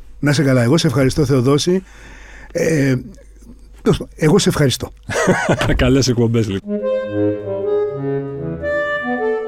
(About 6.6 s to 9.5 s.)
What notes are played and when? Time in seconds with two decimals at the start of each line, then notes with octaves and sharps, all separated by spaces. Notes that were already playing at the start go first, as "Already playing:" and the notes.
6.65 G#3
6.82 C5
7.05 G#2
7.42 G3
7.64 G#4
7.90 C#3
8.30 E2
8.62 D5
9.03 B3
9.20 A4